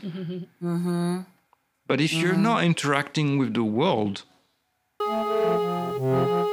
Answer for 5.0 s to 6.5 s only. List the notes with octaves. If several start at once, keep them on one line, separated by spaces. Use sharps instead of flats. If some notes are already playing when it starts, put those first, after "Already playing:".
Already playing: G#4
A3
A3
F3
F3
C3
C3
F3 G#4
F3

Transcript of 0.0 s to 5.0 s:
Mm-hmm, mm-hmm. Mm-hmm. But if you're not interacting with the world,